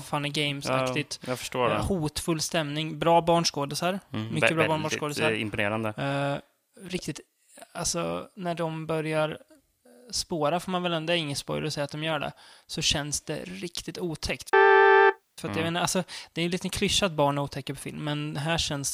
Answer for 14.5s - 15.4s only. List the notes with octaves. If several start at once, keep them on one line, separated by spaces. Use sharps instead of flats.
G4 A4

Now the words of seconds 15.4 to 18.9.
För att jag Mm. vet, inte, alltså, det är ju lite klyschat barn otäcker på film, men här känns